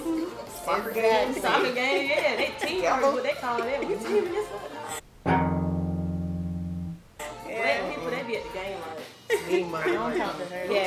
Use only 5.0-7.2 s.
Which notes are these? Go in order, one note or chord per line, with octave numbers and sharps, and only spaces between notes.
F2 D#3 D#4 G#4 F#5 A#5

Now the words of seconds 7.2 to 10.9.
Yeah. Black people, they be at the game like. Me, my Don't talk to her. Yeah.